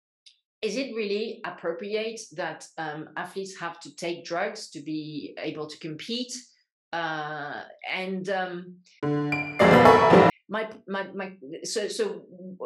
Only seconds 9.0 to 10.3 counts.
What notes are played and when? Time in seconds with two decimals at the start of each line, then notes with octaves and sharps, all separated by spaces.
9.03 D3
9.32 D7
9.59 F#1 F2 F#3 G#3 D5 C7
9.71 D#2 B2 B3 B5 A6
9.85 A4 A#4 E5 G#5 B5 C#6
10.10 A1 D#2 G#2 F3 G3